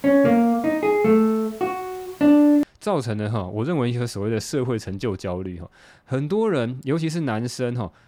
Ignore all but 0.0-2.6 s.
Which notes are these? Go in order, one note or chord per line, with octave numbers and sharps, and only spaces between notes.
C#4
A#3
D#4
G#4
A3
F#4
D4